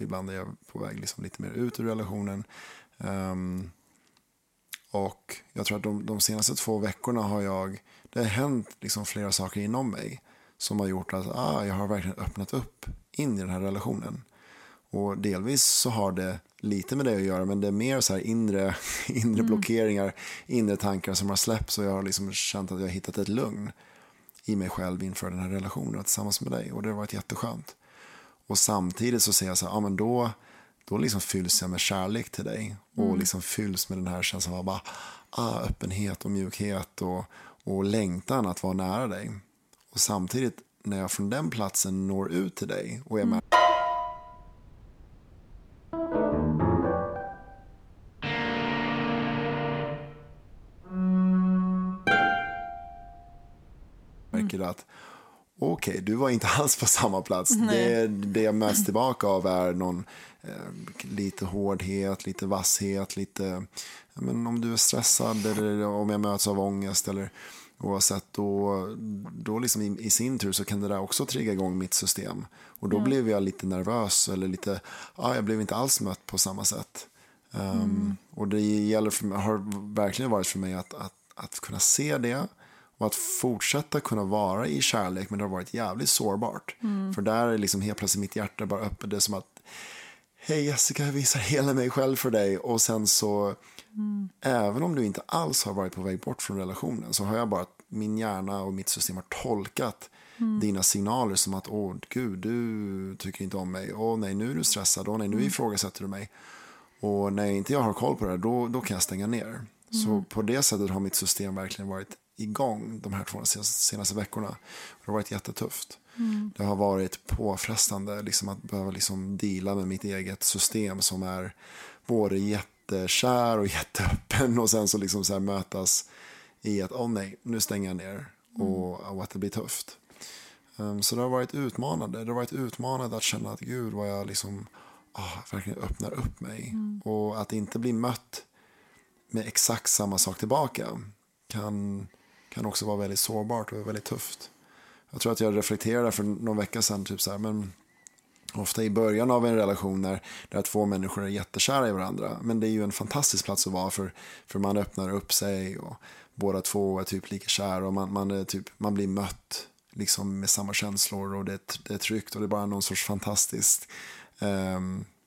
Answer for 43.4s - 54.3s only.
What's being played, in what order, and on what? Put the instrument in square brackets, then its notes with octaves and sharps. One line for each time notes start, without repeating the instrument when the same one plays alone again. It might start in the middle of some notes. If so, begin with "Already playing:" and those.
[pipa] D#5 F5 B5
[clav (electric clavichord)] E4
A3 D4 D#4 B4
D#2
F2 A2 C#4 G#4 A#5
B4 C#5 D5 G5
G5
[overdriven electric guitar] D3 A#3
[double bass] F#3
[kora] F5 G5